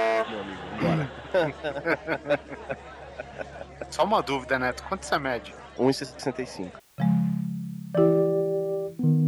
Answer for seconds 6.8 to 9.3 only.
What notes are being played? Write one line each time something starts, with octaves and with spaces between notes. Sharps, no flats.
C#3 F3 G#3
E3 E4 G4 D5
D#3 B3